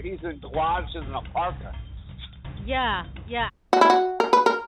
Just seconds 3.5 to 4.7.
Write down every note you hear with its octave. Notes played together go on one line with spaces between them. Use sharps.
F#4
E4
F#4
A#4
B4
A#4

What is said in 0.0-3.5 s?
He's in galoshes and a parka. Yeah, yeah.